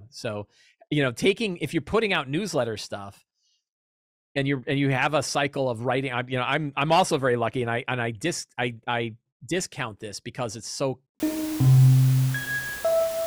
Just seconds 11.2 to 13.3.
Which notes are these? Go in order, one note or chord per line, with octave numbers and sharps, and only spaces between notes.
D#4
C3
G#6
E5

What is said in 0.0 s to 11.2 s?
So you know, taking if you're putting out newsletter stuff, and you're and you have a cycle of writing, I'm you know I'm I'm also very lucky, and I and I dis I I discount this because it's so